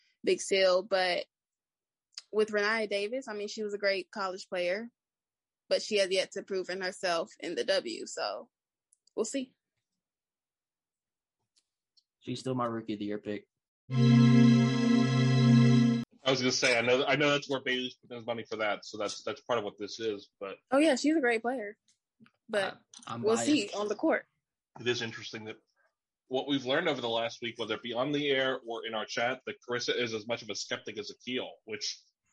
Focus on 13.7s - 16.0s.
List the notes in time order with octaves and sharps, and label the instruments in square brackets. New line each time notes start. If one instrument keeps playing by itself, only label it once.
[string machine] C3 A#3 C6 E6 G#6 B6